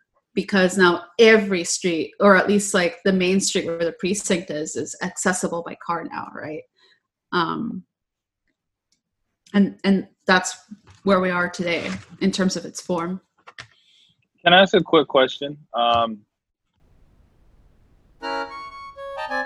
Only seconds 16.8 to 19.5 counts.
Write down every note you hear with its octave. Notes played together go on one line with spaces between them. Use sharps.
C#4 E4 A#4 A#5 F6 F#6
C#6
C#6
C#5
D#5 G5 A5 A#5
C4 D5 G#5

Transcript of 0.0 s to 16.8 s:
because now every street, or at least like the main street where the precinct is, is accessible by car now, right? Um, and and that's where we are today in terms of its form. Can I ask a quick question? Um,